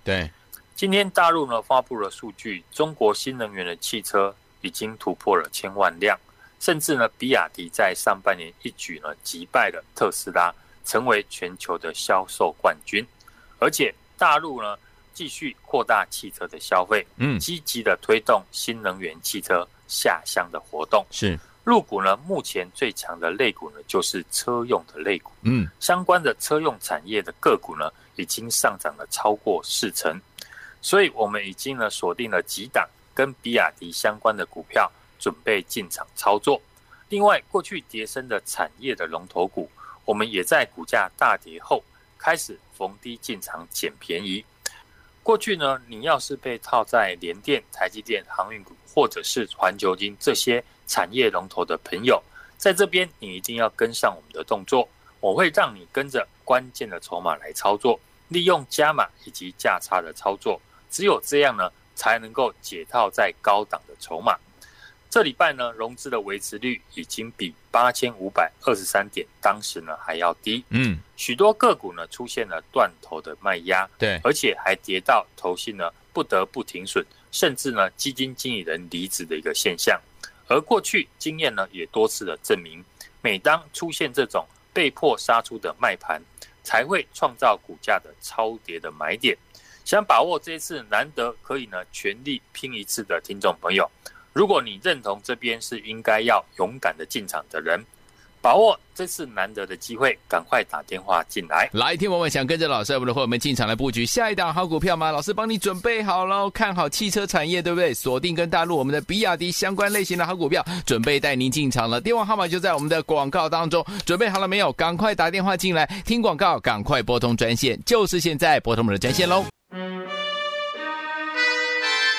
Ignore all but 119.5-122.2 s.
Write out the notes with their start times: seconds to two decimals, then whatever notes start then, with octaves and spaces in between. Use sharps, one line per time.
119.71 F#3
120.07 D5
120.77 D#4
121.35 B4
121.82 A4 G5 A5 C6 G6 A6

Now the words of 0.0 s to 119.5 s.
对，今天大陆呢发布了数据，中国新能源的汽车已经突破了千万辆。甚至呢，比亚迪在上半年一举呢击败了特斯拉，成为全球的销售冠军。而且大陆呢继续扩大汽车的消费，嗯，积极的推动新能源汽车下乡的活动。是，入股呢目前最强的类股呢就是车用的类股，嗯，相关的车用产业的个股呢已经上涨了超过四成。所以我们已经呢锁定了几档跟比亚迪相关的股票。准备进场操作。另外，过去跌升的产业的龙头股，我们也在股价大跌后开始逢低进场捡便宜。过去呢，你要是被套在联电、台积电、航运股，或者是环球金这些产业龙头的朋友，在这边你一定要跟上我们的动作。我会让你跟着关键的筹码来操作，利用加码以及价差的操作，只有这样呢，才能够解套在高档的筹码。这礼拜呢，融资的维持率已经比八千五百二十三点当时呢还要低。嗯，许多个股呢出现了断头的卖压，对，而且还跌到投信呢不得不停损，甚至呢基金经理人离职的一个现象。而过去经验呢也多次的证明，每当出现这种被迫杀出的卖盘，才会创造股价的超跌的买点。想把握这一次难得可以呢全力拼一次的听众朋友。如果你认同这边是应该要勇敢的进场的人，把握这次难得的机会，赶快打电话进来。来，听我们想跟着老师，我们的伙伴们进场来布局下一档好股票吗？老师帮你准备好了，看好汽车产业，对不对？锁定跟大陆我们的比亚迪相关类型的好股票，准备带您进场了。电话号码就在我们的广告当中，准备好了没有？赶快打电话进来听广告，赶快拨通专线，就是现在拨通我们的专线喽。